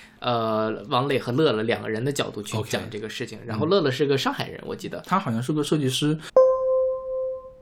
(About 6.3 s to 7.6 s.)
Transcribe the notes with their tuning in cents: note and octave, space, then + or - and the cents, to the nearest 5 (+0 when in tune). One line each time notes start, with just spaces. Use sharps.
C5 -10